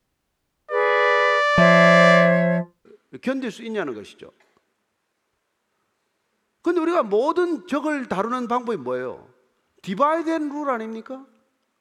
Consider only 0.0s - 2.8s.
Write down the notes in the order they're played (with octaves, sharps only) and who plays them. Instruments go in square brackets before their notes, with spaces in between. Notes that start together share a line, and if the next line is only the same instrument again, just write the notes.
[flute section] G#4 B4 [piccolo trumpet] D5
[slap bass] F3 [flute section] C5 C#5 E5